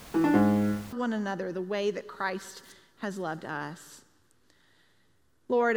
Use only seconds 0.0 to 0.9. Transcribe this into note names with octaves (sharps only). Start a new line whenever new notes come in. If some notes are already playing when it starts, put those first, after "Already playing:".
E3
D4
G#2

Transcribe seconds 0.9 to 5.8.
one another the way that Christ has loved us. Lord,